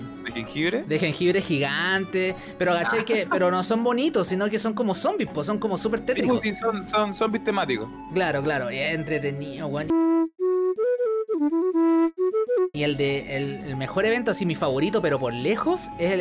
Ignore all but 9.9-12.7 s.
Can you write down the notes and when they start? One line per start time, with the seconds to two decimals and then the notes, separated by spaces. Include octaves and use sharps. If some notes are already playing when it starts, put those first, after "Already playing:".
Already playing: E4
10.40 F#4
10.77 A4
10.84 B4
10.98 B4
11.06 A4
11.28 A4
11.34 E4
11.39 D4
11.51 E4
11.62 F#4
11.73 E4
12.18 F#4
12.32 A4
12.48 B4
12.57 F#4